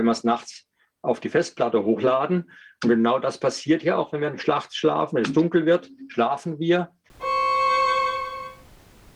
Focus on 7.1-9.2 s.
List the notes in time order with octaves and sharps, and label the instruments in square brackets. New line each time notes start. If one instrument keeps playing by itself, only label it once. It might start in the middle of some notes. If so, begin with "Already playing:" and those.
[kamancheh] C5 C#6